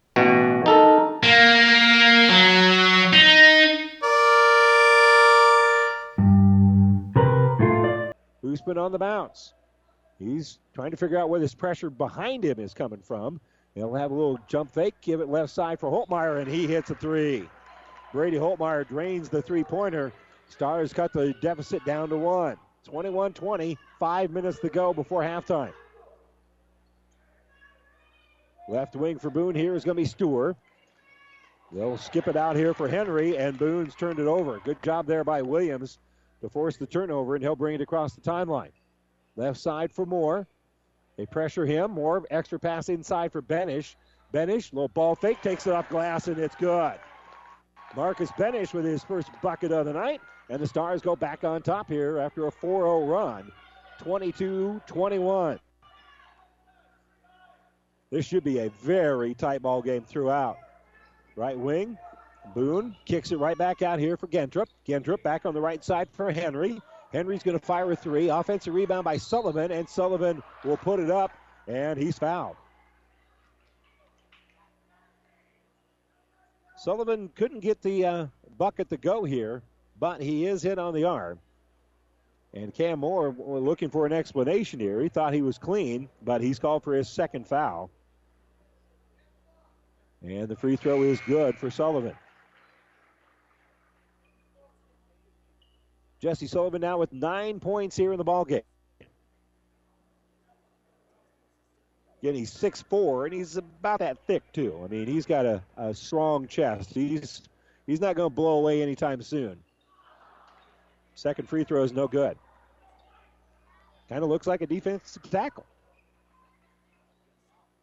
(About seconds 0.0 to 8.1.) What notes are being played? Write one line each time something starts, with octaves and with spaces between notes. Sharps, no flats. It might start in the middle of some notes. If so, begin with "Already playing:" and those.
A1 B2 F#4
D#4 A4 A#4
A#3
F#3
D#4
A#4 D5
G2
C3 A#4 B4
A2 A3 F4
D5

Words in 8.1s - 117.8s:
Hoosman on the bounce. He's trying to figure out where this pressure behind him is coming from. He'll have a little jump fake, give it left side for Holtmeyer, and he hits a three. Brady Holtmeyer drains the three pointer. Stars cut the deficit down to one. 21 20, five minutes to go before halftime. Left wing for Boone here is going to be Stewart. They'll skip it out here for Henry, and Boone's turned it over. Good job there by Williams to force the turnover, and he'll bring it across the timeline. Left side for Moore. They pressure him. More extra pass inside for Benish. Benish, little ball fake, takes it off glass, and it's good. Marcus Benish with his first bucket of the night, and the Stars go back on top here after a 4 0 run. 22 21. This should be a very tight ball game throughout. Right wing, Boone kicks it right back out here for Gentrup. Gentrup back on the right side for Henry. Henry's going to fire a three. Offensive rebound by Sullivan, and Sullivan will put it up, and he's fouled. Sullivan couldn't get the uh, bucket to go here, but he is hit on the arm. And Cam Moore looking for an explanation here. He thought he was clean, but he's called for his second foul. And the free throw is good for Sullivan. Jesse Sullivan now with nine points here in the ball game. Again, he's 6'4", and he's about that thick, too. I mean, he's got a, a strong chest. He's, he's not going to blow away anytime soon. Second free throw is no good. Kind of looks like a defensive tackle.